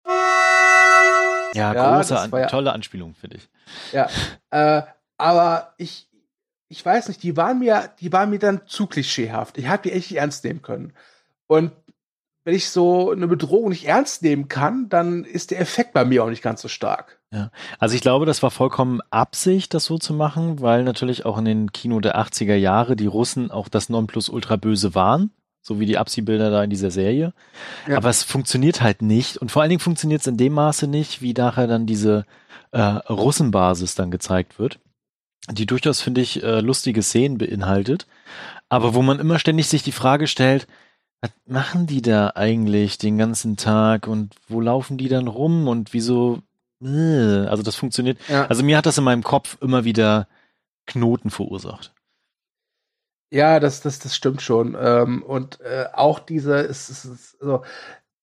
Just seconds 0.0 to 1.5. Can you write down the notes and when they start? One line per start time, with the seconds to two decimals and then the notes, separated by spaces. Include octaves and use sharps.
0.08 F#4 E5